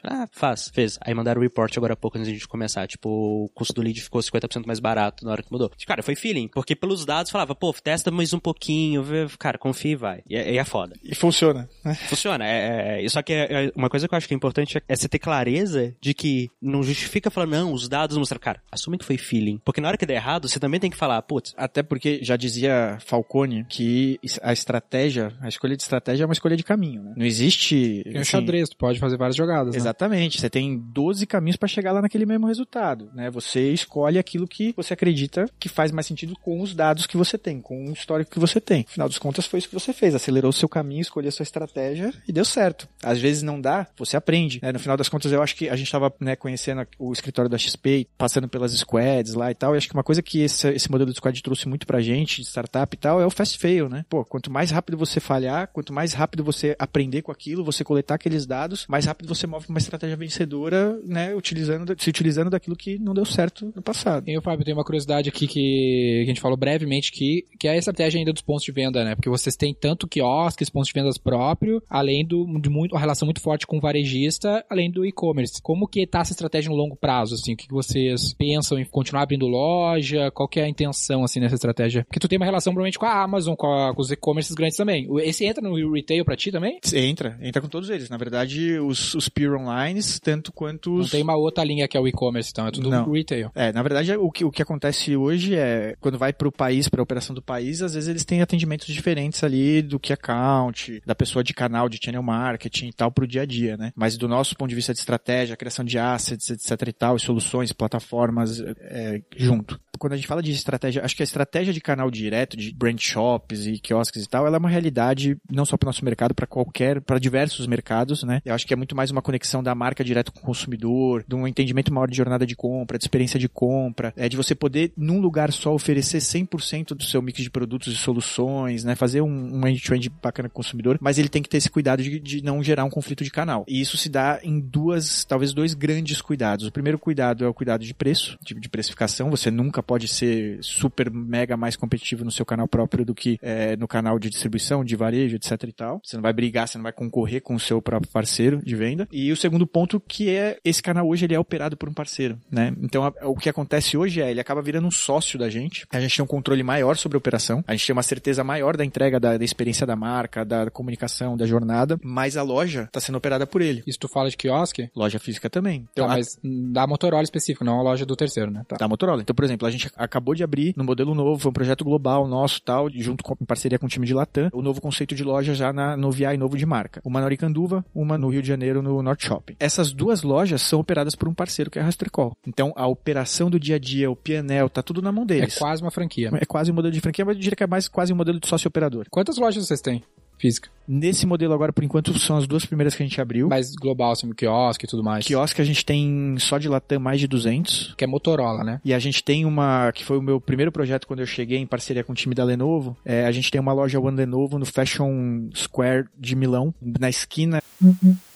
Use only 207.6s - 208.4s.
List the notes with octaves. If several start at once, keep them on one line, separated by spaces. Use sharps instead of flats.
F#3
F#3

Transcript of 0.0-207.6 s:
Ah, faz, fez. Aí mandaram o report agora há pouco antes de a gente começar. Tipo, o custo do lead ficou 50% mais barato na hora que mudou. Cara, foi feeling. Porque pelos dados falava, pô, testa mais um pouquinho, vê, cara, confia e vai. E é, é foda. E funciona. né? Funciona. É, é, só que é, é uma coisa que eu acho que é importante é, é você ter clareza de que não justifica falar, não, os dados mostram. Cara, assume que foi feeling. Porque na hora que der errado, você também tem que falar, putz, Até porque já dizia Falcone que a estratégia, a escolha de estratégia é uma escolha de caminho, né? Não existe. Tem um assim, xadrez, tu pode fazer várias jogadas, né? Exatamente. Você tem 12 caminhos para chegar lá naquele mesmo resultado, né? Você escolhe aquilo que você acredita que faz mais sentido com os dados que você tem, com o histórico que você tem. Afinal dos contas, foi isso que você fez. Acelerou o seu caminho, escolheu a sua estratégia e deu certo. Às vezes não dá, você aprende. né? No final das contas, eu acho que a gente estava né, conhecendo o o escritório da XP, passando pelas squads lá e tal. E acho que uma coisa que esse, esse modelo de squad trouxe muito pra gente, de startup e tal, é o fast fail, né? Pô, quanto mais rápido você falhar, quanto mais rápido você aprender com aquilo, você coletar aqueles dados, mais rápido você move uma estratégia vencedora, né? Utilizando, se utilizando daquilo que não deu certo no passado. E o Fábio, tem uma curiosidade aqui que, a gente falou brevemente que, que é a estratégia ainda dos pontos de venda, né? Porque vocês têm tanto quiosques, pontos de vendas próprio, além do, de muito, uma relação muito forte com o varejista, além do e-commerce. Como que tá essa estratégia no longo prazo, assim? O que vocês pensam em continuar abrindo loja? Qual que é a intenção, assim, nessa estratégia? Porque tu tem uma relação provavelmente com a Amazon, com, a, com os e-commerces grandes também. Esse entra no retail pra ti também? Entra, entra com todos eles. Na verdade, os, os peer online, tanto quanto os... Não tem uma outra linha que é o e-commerce, então é tudo Não. retail. É, na verdade, o que, o que acontece hoje é, quando vai pro país, pra operação do país, às vezes eles têm atendimentos diferentes ali do que account, da pessoa de canal, de channel marketing e tal, pro dia a dia, né? Mas do nosso ponto de vista de estratégia, criação de assets, etc e tal, e soluções, plataformas, é, junto. Quando a gente fala de estratégia, acho que a estratégia de canal direto, de brand shops e quiosques e tal, ela é uma realidade não só para o nosso mercado, para qualquer, para diversos mercados, né? Eu acho que é muito mais uma conexão da marca direto com o consumidor, de um entendimento maior de jornada de compra, de experiência de compra, é de você poder, num lugar só, oferecer 100% do seu mix de produtos e soluções, né? Fazer um, um end-to-end bacana com o consumidor, mas ele tem que ter esse cuidado de, de não gerar um conflito de canal. E isso se dá em duas, talvez dois grandes cuidados. O primeiro cuidado é o cuidado de preço, de, de precificação. Você nunca pode ser super mega mais competitivo no seu canal próprio do que é, no canal de distribuição, de varejo, etc e tal. Você não vai brigar, você não vai concorrer com o seu próprio parceiro de venda. E o segundo ponto que é esse canal hoje ele é operado por um parceiro, né? Então a, o que acontece hoje é ele acaba virando um sócio da gente. A gente tem um controle maior sobre a operação, a gente tem uma certeza maior da entrega da, da experiência da marca, da comunicação, da jornada, mas a loja está sendo operada por ele. Isso tu fala de quiosque? Loja física também. Então, tá, a- mas da Motorola específico, não a loja do terceiro, né? Tá. da Motorola. Então, por exemplo, a gente acabou de abrir no modelo novo, foi um projeto global nosso, tal, junto com em parceria com o time de Latam, o novo conceito de loja já na, no VI novo de marca. Uma na Oricanduva, uma no Rio de Janeiro, no North Shopping. Essas duas lojas são operadas por um parceiro que é a Rastercall. Então, a operação do dia a dia, o PNL, tá tudo na mão É deles. quase uma franquia. É quase um modelo de franquia, mas eu diria que é mais quase um modelo de sócio operador. Quantas lojas vocês têm? Física. Nesse modelo agora, por enquanto, são as duas primeiras que a gente abriu. Mais global, assim, quiosque e tudo mais. Quiosque a gente tem só de Latam mais de 200. Que é Motorola, né? E a gente tem uma, que foi o meu primeiro projeto quando eu cheguei em parceria com o time da Lenovo. É, a gente tem uma loja One Lenovo no Fashion Square de Milão, na esquina